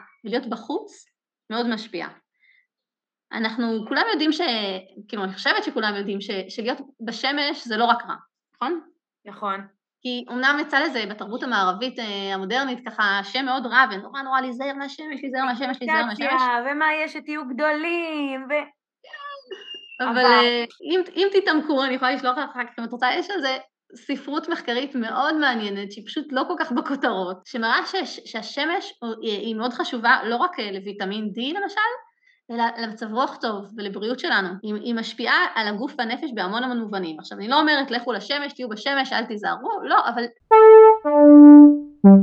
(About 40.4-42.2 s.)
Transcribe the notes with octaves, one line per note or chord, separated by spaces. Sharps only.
A4
D4
G3